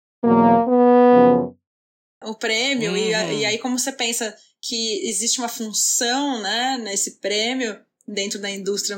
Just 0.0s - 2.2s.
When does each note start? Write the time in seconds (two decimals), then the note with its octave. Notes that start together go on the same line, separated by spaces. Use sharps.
0.24 E2 B2 F#3 A#3
0.68 B3
1.12 F#2 C#3 F3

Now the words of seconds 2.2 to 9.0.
O prêmio. E, Uhum. e aí, como você pensa que existe uma função, né, nesse prêmio dentro da indústria